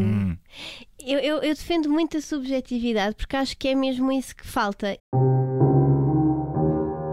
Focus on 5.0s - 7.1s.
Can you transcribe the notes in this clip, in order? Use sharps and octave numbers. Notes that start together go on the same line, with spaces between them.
C3
C#2
D#3
D#2